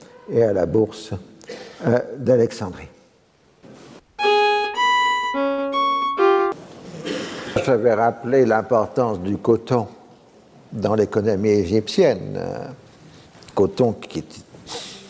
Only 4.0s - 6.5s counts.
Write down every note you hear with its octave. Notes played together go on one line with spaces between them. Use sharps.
G#4 G#5
B5
C#4
C#6
F4 G4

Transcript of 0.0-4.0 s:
et à la bourse euh, d'Alexandrie.